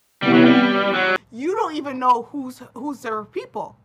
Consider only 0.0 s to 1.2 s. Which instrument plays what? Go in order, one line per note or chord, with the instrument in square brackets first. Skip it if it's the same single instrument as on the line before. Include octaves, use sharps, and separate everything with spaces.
[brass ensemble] C3 E3 B3 [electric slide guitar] G3
[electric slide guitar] F#3
G3
F#3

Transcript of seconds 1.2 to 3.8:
You don't even know who's who's their people.